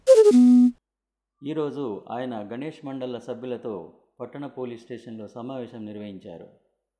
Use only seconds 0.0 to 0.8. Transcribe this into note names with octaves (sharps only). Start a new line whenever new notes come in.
C5
A4
G#4
B3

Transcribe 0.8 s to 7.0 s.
ఈరోజు ఆయన గణేష్ మండళ్ళ సభ్యులతో పట్టణ పోలీస్ స్టేషన్లో సమావేశం నిర్వహించారు.